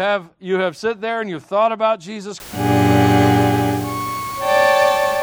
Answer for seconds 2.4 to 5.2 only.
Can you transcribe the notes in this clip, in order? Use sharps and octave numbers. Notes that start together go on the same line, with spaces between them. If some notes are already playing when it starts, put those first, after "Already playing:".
F#2 A#2 D4 G4 G#4 F#5
C#6
C#5 D5 G5 A5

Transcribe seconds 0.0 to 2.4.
have you have sit there and you've thought about Jesus